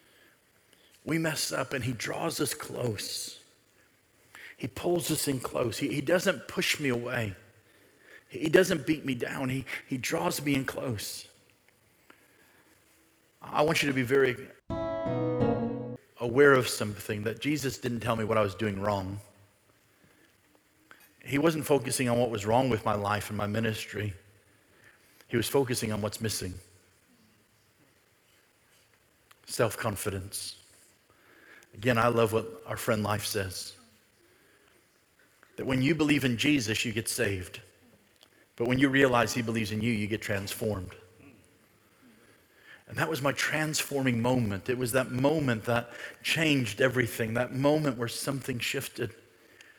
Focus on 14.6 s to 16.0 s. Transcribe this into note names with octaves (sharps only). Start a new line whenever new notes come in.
C#4 E4
B2 B3 D#4
A#3 C#4